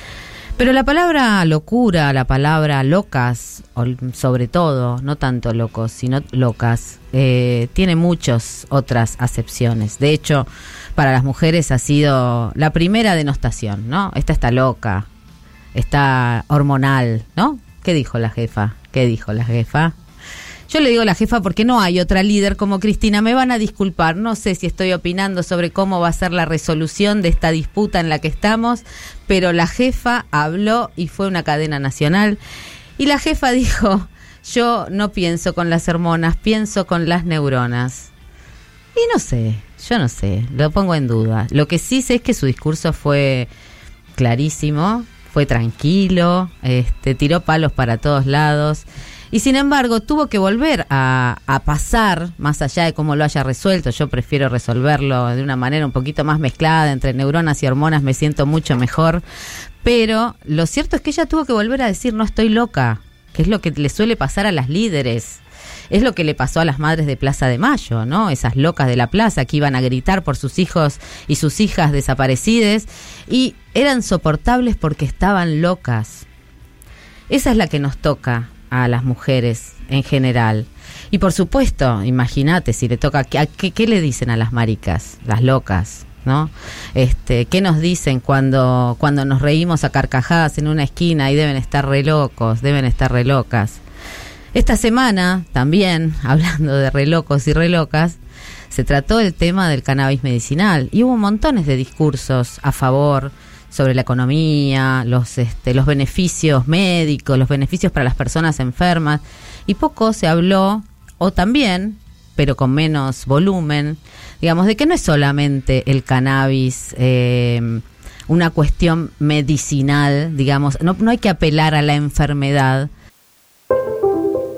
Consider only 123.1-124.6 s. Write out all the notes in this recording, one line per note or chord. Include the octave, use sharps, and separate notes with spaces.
C5
A4
G4
E4
G4
C5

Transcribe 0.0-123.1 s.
Pero la palabra locura, la palabra locas, sobre todo, no tanto locos, sino locas, eh, tiene muchas otras acepciones. De hecho, para las mujeres ha sido la primera denostación, ¿no? Esta está loca, está hormonal, ¿no? ¿Qué dijo la jefa? ¿Qué dijo la jefa? Yo le digo a la jefa porque no hay otra líder como Cristina. Me van a disculpar, no sé si estoy opinando sobre cómo va a ser la resolución de esta disputa en la que estamos, pero la jefa habló y fue una cadena nacional. Y la jefa dijo, yo no pienso con las hormonas, pienso con las neuronas. Y no sé, yo no sé, lo pongo en duda. Lo que sí sé es que su discurso fue clarísimo, fue tranquilo, este, tiró palos para todos lados. Y sin embargo, tuvo que volver a, pasar, más allá de cómo lo haya resuelto, yo prefiero resolverlo de una manera un poquito más mezclada entre neuronas y hormonas, me siento mucho mejor. Pero lo cierto es que ella tuvo que volver a decir, no estoy loca, que es lo que le suele pasar a las líderes. Es lo que le pasó a las madres de Plaza de Mayo, ¿no? Esas locas de la plaza que iban a gritar por sus hijos y sus hijas desaparecidas y eran soportables porque estaban locas. Esa es la que nos toca a las mujeres en general. Y por supuesto, imagínate si le toca, ¿qué, qué, le dicen a las maricas, las locas? ¿no? Este, ¿qué nos dicen cuando, cuando nos reímos a carcajadas en una esquina y deben estar re locos, deben estar re locas? Esta semana, también, hablando de re locos y re locas, se trató el tema del cannabis medicinal y hubo montones de discursos a favor, sobre la economía, los, este, los beneficios médicos, los beneficios para las personas enfermas, y poco se habló, o también, pero con menos volumen, digamos, de que no es solamente el cannabis eh, una cuestión medicinal, digamos, no, no hay que apelar a la enfermedad